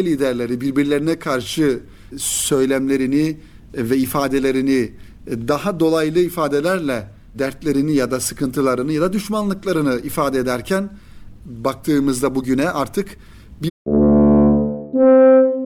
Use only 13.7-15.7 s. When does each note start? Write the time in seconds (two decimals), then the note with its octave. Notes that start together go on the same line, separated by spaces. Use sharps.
13.87 D2
14.94 C4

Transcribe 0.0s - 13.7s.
liderleri birbirlerine karşı söylemlerini ve ifadelerini daha dolaylı ifadelerle dertlerini ya da sıkıntılarını ya da düşmanlıklarını ifade ederken baktığımızda bugüne artık bir